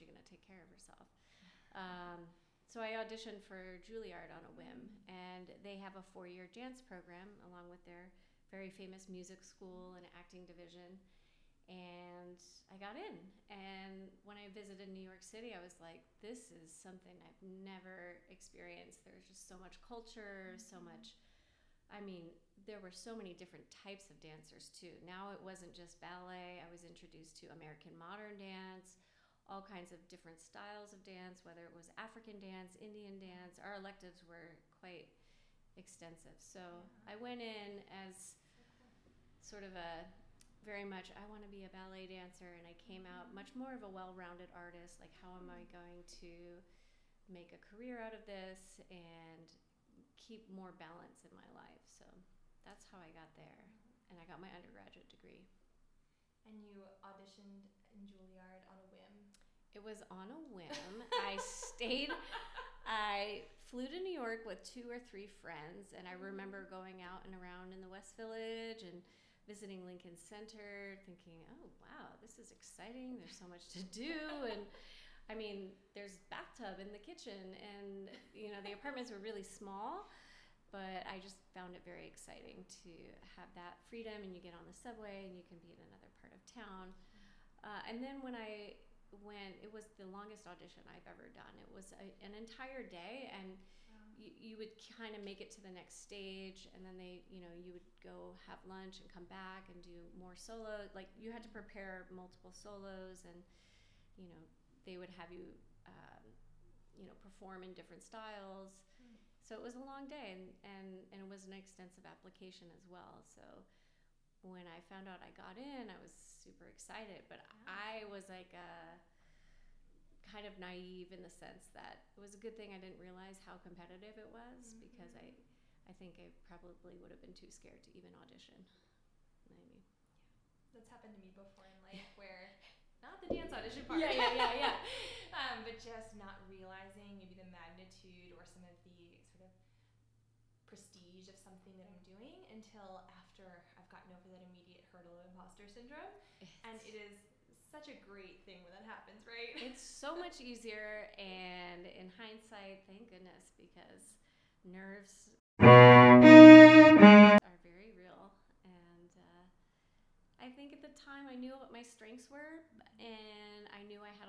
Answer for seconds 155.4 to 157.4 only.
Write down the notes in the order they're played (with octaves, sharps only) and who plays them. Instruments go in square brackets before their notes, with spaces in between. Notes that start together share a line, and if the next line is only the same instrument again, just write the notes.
[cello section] B2
D#4
G#3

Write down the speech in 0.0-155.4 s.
going to take care of herself? Um, so I auditioned for Juilliard on a whim, and they have a four year dance program along with their very famous music school and acting division. And I got in. And when I visited New York City, I was like, this is something I've never experienced. There's just so much culture, so mm-hmm. much. I mean, there were so many different types of dancers too. Now it wasn't just ballet, I was introduced to American modern dance all kinds of different styles of dance, whether it was African dance, Indian dance. Our electives were quite extensive. So yeah. I went in as sort of a very much I want to be a ballet dancer and I came out mm-hmm. much more of a well-rounded artist like how am I mm-hmm. going to make a career out of this and keep more balance in my life so that's how I got there mm-hmm. and I got my undergraduate degree and you auditioned in Juilliard on a whim? It was on a whim. I stayed. I flew to New York with two or three friends, and I remember mm. going out and around in the West Village and visiting Lincoln Center, thinking, "Oh wow, this is exciting. There's so much to do." And I mean, there's bathtub in the kitchen, and you know the apartments were really small but I just found it very exciting to have that freedom and you get on the subway and you can be in another part of town. Uh, and then when I went, it was the longest audition I've ever done. It was a, an entire day and you, you would kind of make it to the next stage and then they, you know, you would go have lunch and come back and do more solo. Like you had to prepare multiple solos and, you know, they would have you, um, you know, perform in different styles. Mm so it was a long day and, and, and it was an extensive application as well so when i found out i got in i was super excited but i was like a kind of naive in the sense that it was a good thing i didn't realize how competitive it was mm-hmm. because i i think i probably would have been too scared to even audition maybe yeah that's happened to me before in life where not the dance audition part. Yeah, yeah, yeah, yeah. um, but just not realizing maybe the magnitude or some of the sort of prestige of something that I'm doing until after I've gotten over that immediate hurdle of imposter syndrome. It's, and it is such a great thing when that happens, right? It's so much easier, and in hindsight, thank goodness, because nerves